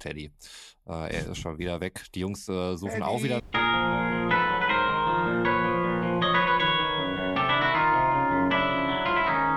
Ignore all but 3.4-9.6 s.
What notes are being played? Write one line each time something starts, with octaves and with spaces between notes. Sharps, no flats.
A#2 G#4 A#4
F3
A#2
F3
G#2 A4 B4
F#3
B4
G#2 A#4 C5
D#3
F3
A#2
F3 B4 C#5
F3
A#2
F3
F3 C#5 D#5
B4 C#5
F3
B4 C#5
D#3 B4 C#5
D#3
F#2
F#2
C3 G4 A4
D4 E4
D#3
E4 F#4
D#3 D#4 F4
C3
C#3
F#2
C#3 D4 E4
F3
F#3
G#2 F4
E4
D#3 C#4 D#4